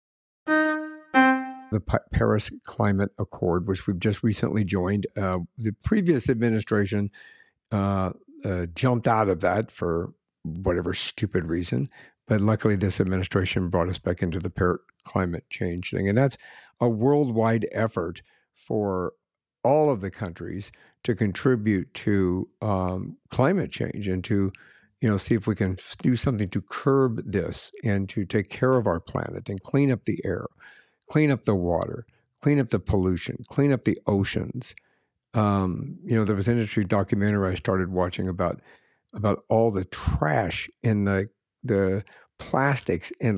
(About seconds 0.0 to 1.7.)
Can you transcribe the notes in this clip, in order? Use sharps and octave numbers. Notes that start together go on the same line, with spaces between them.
D#4
C4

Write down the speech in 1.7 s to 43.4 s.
the Paris Climate Accord, which we've just recently joined. Uh, the previous administration uh, uh, jumped out of that for whatever stupid reason. But luckily, this administration brought us back into the Paris climate change thing. And that's a worldwide effort for all of the countries to contribute to um, climate change and to you know see if we can do something to curb this and to take care of our planet and clean up the air clean up the water clean up the pollution clean up the oceans um, you know there was an industry documentary i started watching about about all the trash in the the plastics and